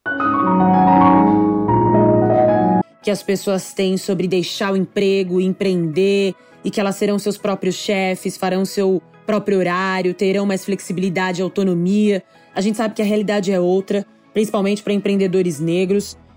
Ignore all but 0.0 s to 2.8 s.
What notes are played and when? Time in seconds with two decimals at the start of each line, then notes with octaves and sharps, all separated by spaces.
0.06 C#4 F#6
0.20 D#6
0.24 G#2
0.33 C#6
0.42 F#3 A#5
0.60 G#1 F#5
0.73 G#5
0.78 C#4
0.87 A#5
0.96 G#2 C#6
1.14 G#3
1.31 G#2
1.49 D#3
1.68 A#1 A#5
1.85 G#3
1.94 D#5
2.04 G#2
2.21 A#3 F#5
2.30 D#5
2.37 G#2 F#5
2.48 G#5
2.58 F#3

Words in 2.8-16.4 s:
que as pessoas têm sobre deixar o emprego, empreender e que elas serão seus próprios chefes, farão seu próprio horário, terão mais flexibilidade e autonomia. A gente sabe que a realidade é outra, principalmente para empreendedores negros.